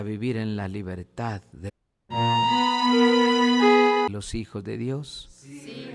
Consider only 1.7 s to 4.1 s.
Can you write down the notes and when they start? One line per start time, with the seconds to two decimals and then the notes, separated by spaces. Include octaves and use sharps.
2.13 A#2 A#5
2.47 B3 B5
2.91 A#4
3.59 G#4